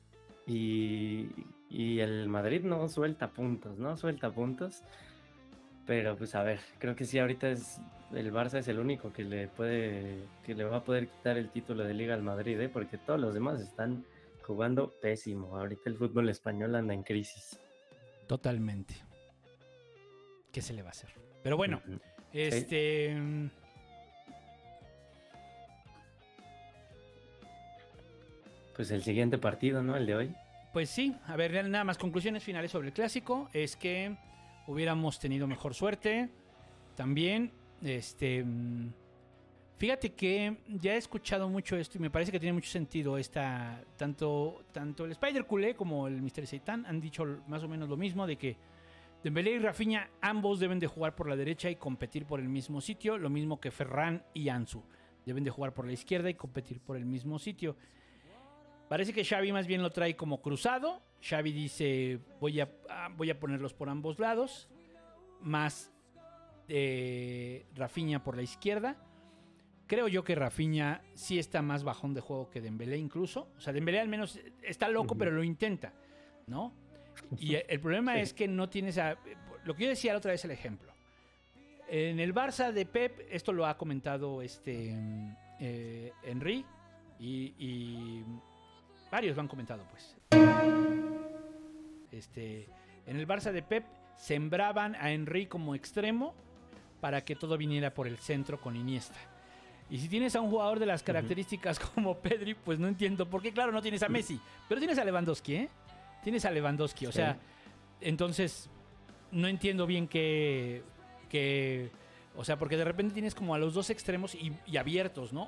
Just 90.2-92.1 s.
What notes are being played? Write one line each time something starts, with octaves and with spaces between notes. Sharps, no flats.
D#4